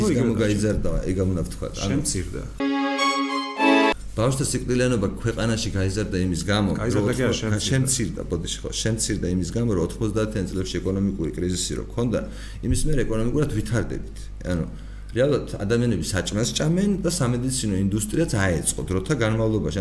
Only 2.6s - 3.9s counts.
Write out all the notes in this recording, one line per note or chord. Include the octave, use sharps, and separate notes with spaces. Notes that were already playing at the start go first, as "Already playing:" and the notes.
Already playing: C#4 G#4
C#6
C6
A3 C#4 E4 G#4 A5